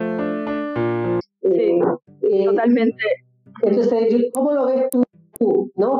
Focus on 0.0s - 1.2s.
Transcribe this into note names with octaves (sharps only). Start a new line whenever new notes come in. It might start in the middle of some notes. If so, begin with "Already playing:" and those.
Already playing: F3 A3
D4
D4
A#2
F3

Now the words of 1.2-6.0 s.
Sí, eh, totalmente. Entonces, ¿cómo lo ves tú, ¿no?